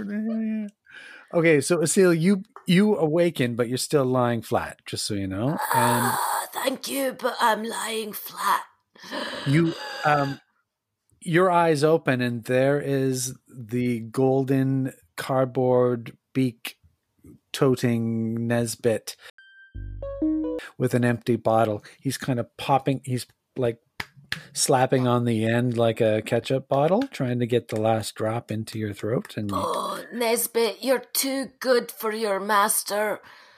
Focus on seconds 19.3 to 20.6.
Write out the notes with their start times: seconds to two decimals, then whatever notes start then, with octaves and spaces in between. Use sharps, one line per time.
19.38 G6
19.75 G1
20.02 C#5
20.22 D#4
20.44 B4